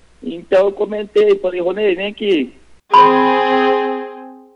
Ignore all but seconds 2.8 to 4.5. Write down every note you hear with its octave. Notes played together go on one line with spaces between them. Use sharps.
C4 G#4 B5 C6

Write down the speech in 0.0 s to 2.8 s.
então eu comentei, falei, Ronei, vem aqui.